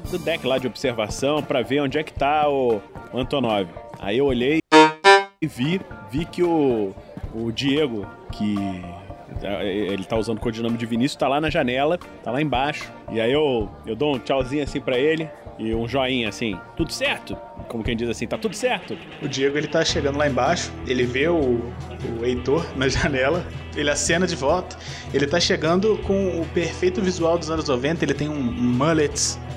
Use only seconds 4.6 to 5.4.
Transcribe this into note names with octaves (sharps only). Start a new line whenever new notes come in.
D#3
G3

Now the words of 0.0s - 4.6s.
do deck lá de observação pra ver onde é que tá o Antonov. Aí eu olhei